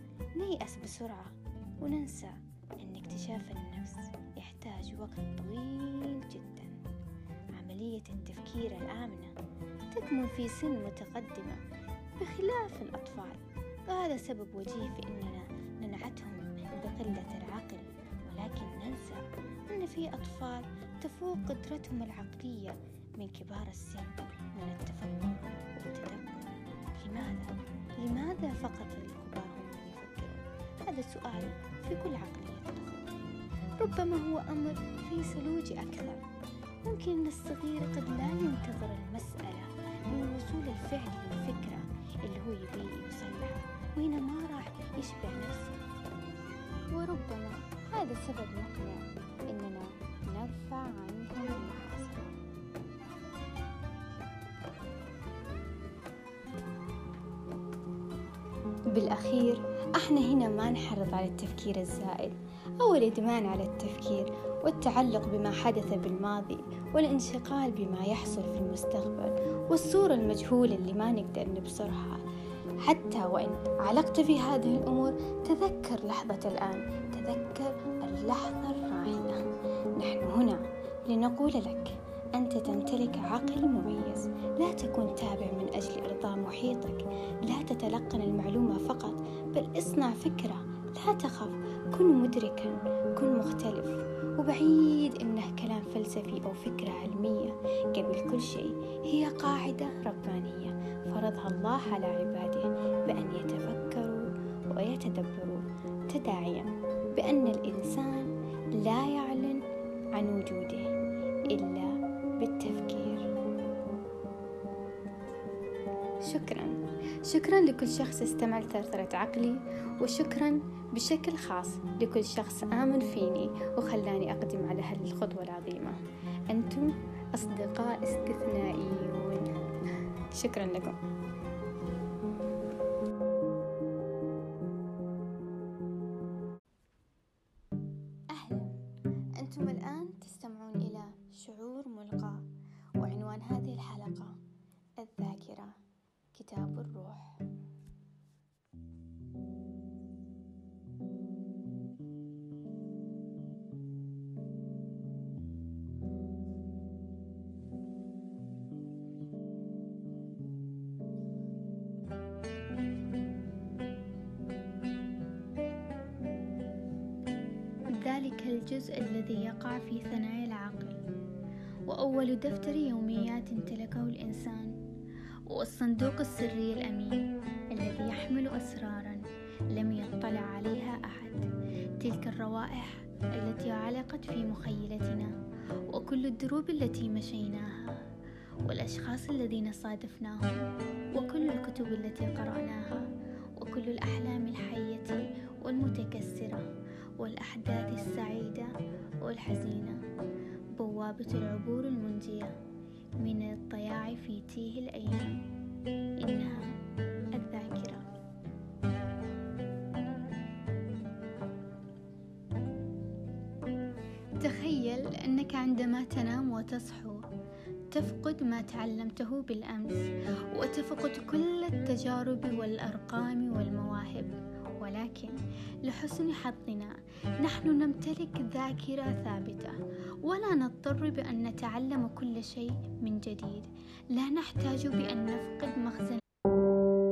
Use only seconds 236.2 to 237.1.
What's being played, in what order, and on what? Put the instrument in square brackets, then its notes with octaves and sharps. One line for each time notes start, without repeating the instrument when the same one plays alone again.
[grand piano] G3